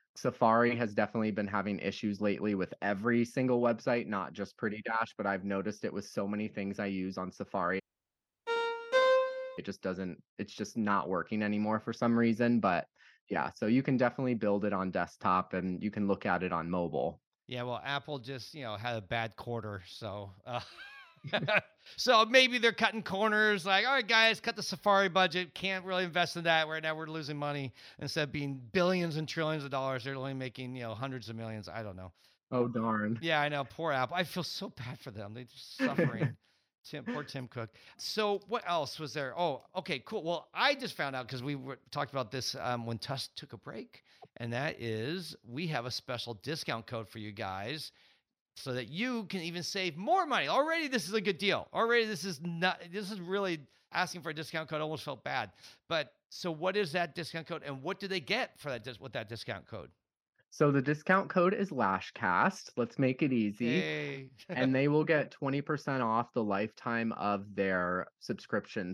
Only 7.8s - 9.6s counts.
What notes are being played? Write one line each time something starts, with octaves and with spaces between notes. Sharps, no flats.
A#4
C5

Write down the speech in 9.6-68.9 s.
It just doesn't, it's just not working anymore for some reason. But yeah, so you can definitely build it on desktop and you can look at it on mobile. Yeah, well, Apple just you know had a bad quarter, so uh, so maybe they're cutting corners. Like, all right, guys, cut the Safari budget. Can't really invest in that right now. We're losing money instead of being billions and trillions of dollars. They're only making you know hundreds of millions. I don't know. Oh, darn. Yeah, I know. Poor Apple. I feel so bad for them. They're just suffering. Tim, poor Tim Cook. So, what else was there? Oh, okay, cool. Well, I just found out because we were, talked about this um, when Tess took a break, and that is we have a special discount code for you guys so that you can even save more money. Already, this is a good deal. Already, this is not. This is really asking for a discount code. Almost felt bad. But so, what is that discount code, and what do they get for that with that discount code? So the discount code is Lashcast. Let's make it easy. And they will get 20% off the lifetime of their subscription.